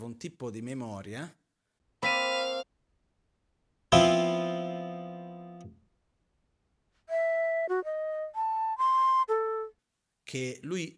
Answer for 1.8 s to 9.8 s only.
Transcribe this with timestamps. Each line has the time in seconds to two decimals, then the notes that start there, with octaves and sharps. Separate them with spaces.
2.03 A#3 C4 D5 F5 B5 B6 D#7
3.92 F3 B3 C4 E4 F4
7.09 E5
7.69 F#4
7.85 D#5
8.35 A5
8.78 C6
9.29 A4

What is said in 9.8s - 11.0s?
che lui